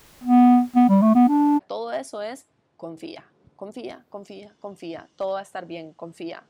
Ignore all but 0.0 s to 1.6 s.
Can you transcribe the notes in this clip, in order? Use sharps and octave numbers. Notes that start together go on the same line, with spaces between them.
B3
B3
G3
A3
B3
D4